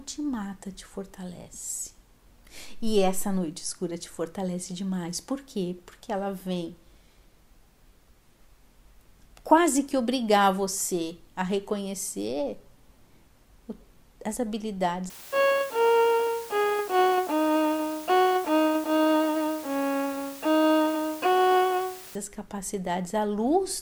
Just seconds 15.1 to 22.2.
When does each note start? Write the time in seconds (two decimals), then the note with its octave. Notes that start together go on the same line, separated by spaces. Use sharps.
15.34 C#5
15.73 A#4
16.51 G#4
16.90 F#4
17.30 D#4
18.08 F#4
18.48 D#4
18.87 D#4
19.66 C#4
20.43 D#4
21.22 F#4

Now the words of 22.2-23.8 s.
as capacidades, a luz